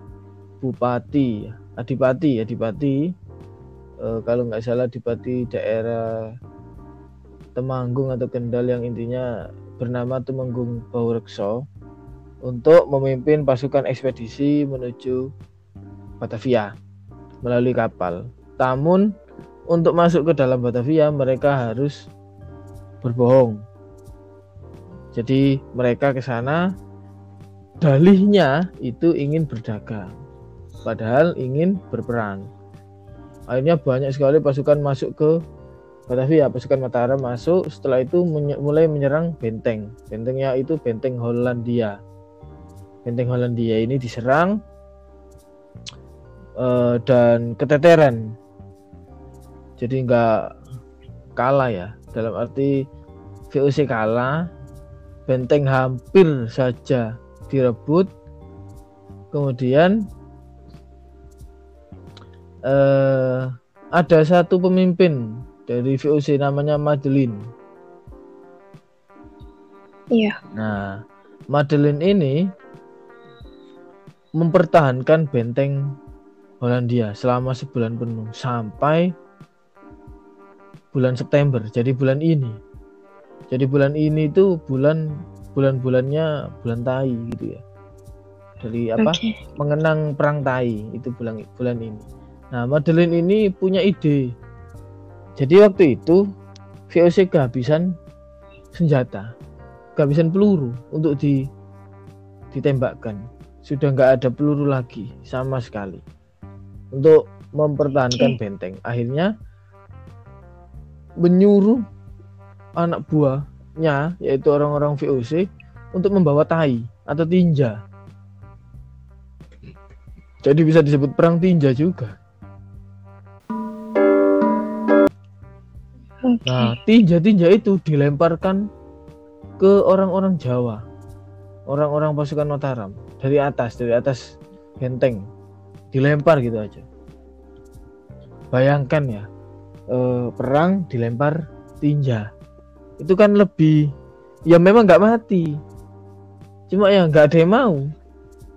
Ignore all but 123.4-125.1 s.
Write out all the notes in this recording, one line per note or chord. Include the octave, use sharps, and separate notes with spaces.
A3
D4 G4 B4 D5
A3
D4 G4 B4 D5